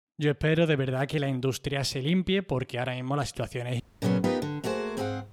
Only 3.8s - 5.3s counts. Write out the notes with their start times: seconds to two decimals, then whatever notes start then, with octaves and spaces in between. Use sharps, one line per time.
4.02 A#2 C#3 F#3 G3 B3 C#4
4.24 B3 D#4 F4 G4 A#4 B4
4.42 D3
4.64 A3 A#3 F#4 G#4 C5
4.97 G#2 C4 G#4 A#4 F5 F#5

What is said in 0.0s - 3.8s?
Yo espero de verdad que la industria se limpie porque ahora mismo la situación es